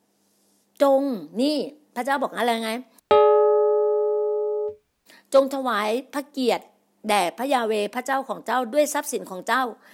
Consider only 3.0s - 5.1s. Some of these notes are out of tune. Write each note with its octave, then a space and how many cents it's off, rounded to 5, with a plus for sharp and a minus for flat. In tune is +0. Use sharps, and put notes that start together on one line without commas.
G#4 +25 D5 +0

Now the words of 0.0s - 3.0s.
จงนี่พระเจ้าบอกอะไรไง